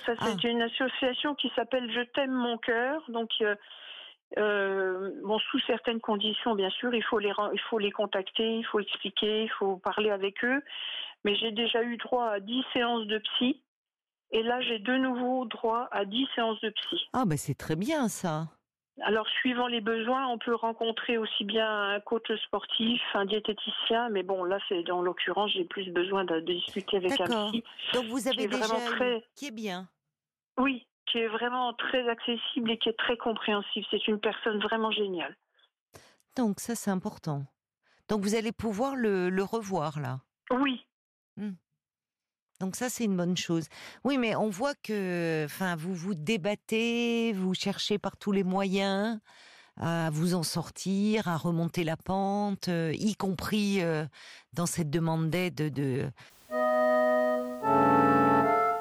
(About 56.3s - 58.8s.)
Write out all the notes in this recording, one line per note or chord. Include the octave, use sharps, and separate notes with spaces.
B3 D#5
G2 C#3 A3 C#4 A4 A5
A4 F5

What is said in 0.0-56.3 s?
Ça, c'est ah. une association qui s'appelle Je t'aime mon cœur. Donc, euh, euh, bon, sous certaines conditions, bien sûr, il faut les il faut les contacter, il faut expliquer, il faut parler avec eux. Mais j'ai déjà eu droit à 10 séances de psy, et là j'ai de nouveau droit à 10 séances de psy. Ah, ben c'est très bien ça. Alors, suivant les besoins, on peut rencontrer aussi bien un coach sportif, un diététicien, mais bon, là, c'est dans l'occurrence, j'ai plus besoin de, discuter avec un psy. Donc, vous avez déjà très... qui est bien. Oui, qui est vraiment très accessible et qui est très compréhensible. C'est une personne vraiment géniale. Donc ça, c'est important. Donc vous allez pouvoir le, revoir là. Oui. Hmm. Donc ça, c'est une bonne chose. Oui, mais on voit que, enfin, vous vous débattez, vous cherchez par tous les moyens à vous en sortir, à remonter la pente, euh, y compris euh, dans cette demande d'aide, de,